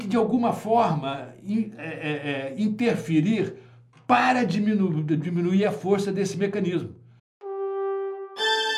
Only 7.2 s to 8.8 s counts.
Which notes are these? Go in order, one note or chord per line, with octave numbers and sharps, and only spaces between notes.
G4
A4 A5 G6 A6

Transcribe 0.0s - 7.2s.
que, de alguma forma, in, é, é, é, interferir para diminuir, diminuir a força desse mecanismo.